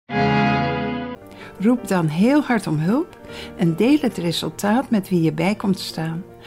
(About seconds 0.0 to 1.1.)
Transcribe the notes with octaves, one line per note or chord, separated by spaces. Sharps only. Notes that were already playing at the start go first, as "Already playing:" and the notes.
E2 C#3 G#3 G#4 F5
B3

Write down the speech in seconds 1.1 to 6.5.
Roep dan heel hard om hulp en deel het resultaat met wie je bij komt staan.